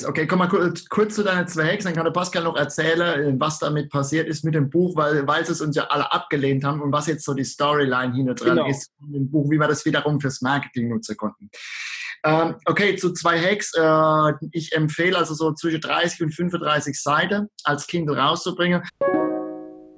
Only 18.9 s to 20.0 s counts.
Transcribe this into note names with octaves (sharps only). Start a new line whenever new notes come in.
C#5
F#4
D#4
C5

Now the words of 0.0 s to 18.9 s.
Okay, komm mal kurz, kurz zu deinen zwei Hacks, dann kann der Pascal noch erzählen, was damit passiert ist mit dem Buch, weil, weil sie es uns ja alle abgelehnt haben und was jetzt so die Storyline hinter dran genau. ist dem Buch, wie wir das wiederum fürs Marketing nutzen konnten. Ähm, okay, zu zwei Hacks. Äh, ich empfehle also so zwischen 30 und 35 Seiten als Kindle rauszubringen.